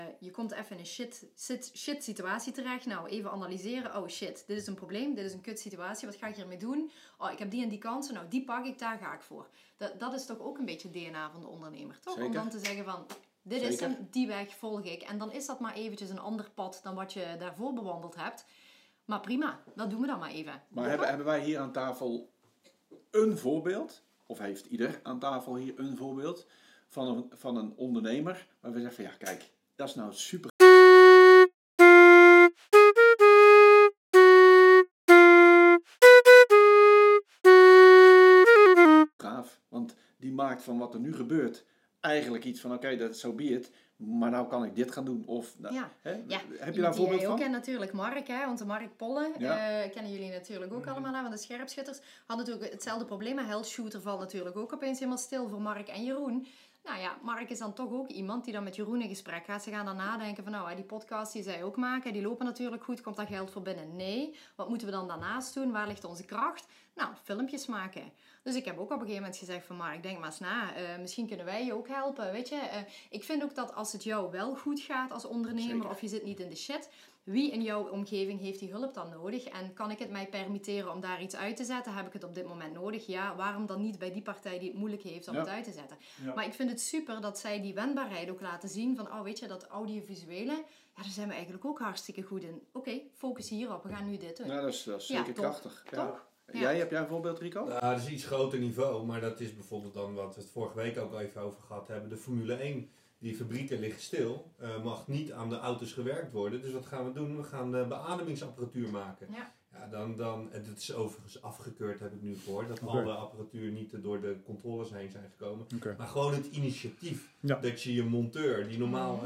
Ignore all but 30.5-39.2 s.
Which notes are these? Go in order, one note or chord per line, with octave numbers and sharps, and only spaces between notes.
F#4
F4
G#4
A#4
G#4
F#4
F4
B4
B4
G#4
F#4
A#4
G#4
F#4
F4
D#4